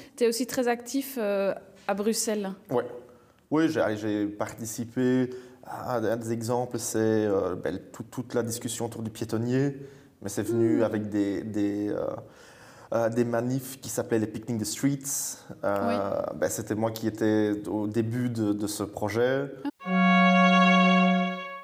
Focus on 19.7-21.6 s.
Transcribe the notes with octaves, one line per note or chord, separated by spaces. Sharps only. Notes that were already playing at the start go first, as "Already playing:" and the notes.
F#3 C#5 F5